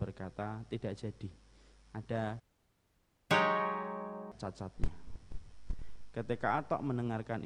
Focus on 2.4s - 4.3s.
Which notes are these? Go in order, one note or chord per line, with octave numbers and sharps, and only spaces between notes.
F#3 G#3 D#4 G4 C#5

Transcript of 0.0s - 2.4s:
berkata, tidak jadi, ada